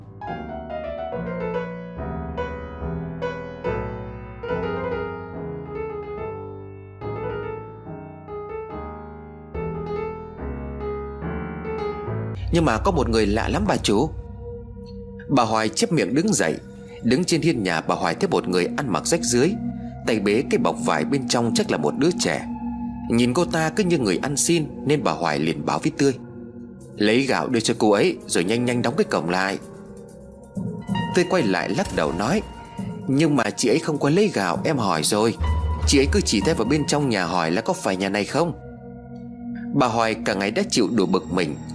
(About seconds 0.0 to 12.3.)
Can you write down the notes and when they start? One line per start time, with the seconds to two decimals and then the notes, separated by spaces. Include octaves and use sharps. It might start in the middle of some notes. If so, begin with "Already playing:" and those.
Already playing: A1 G2 D3 G3
0.21 G#5
0.27 D2 C3 D#3 F#3 A#3 F5 G5
0.49 E5 F#5
0.70 D#5 F5
0.84 D5 E5
0.97 E5 F#5
1.12 A#1 A#2 F3 A#3 B4 C#5
1.25 A#4 C5
1.40 A4 B4
1.54 B4 C#5
1.96 E1 D2 C3 E3
2.38 B4 C#5
2.80 E1 E2 C3
3.22 B4 C#5
3.64 B1 A2 F#3 A4 B4
4.43 A#4
4.48 G1 F2 C3 A4 B4
4.63 G#4 A#4
4.77 C5
4.84 B4
4.91 G#4 A#4
5.33 E2 C#3 E3 G#3
5.66 G#4
5.75 A4
5.90 G#4
6.03 G#4
6.17 G1 G2 D3 G3 A4
7.01 A1 G#2 D#3 F#3 G#4
7.16 A4
7.23 B4
7.29 G#4 A#4
7.43 A4
7.85 F#2 D#3 G#3
8.28 G#4
8.49 A4
8.69 D#2 D#3 G#3 G#4
9.54 E1 E2 B2 G3 A4
9.75 G#4
9.86 G#4
9.96 A4
10.38 C#2 B2 G#3
10.80 G#4
11.22 D#2 D3 F3 A3
11.65 A4
11.78 G#4
11.92 G#4
12.06 A1 A2 F#3 A3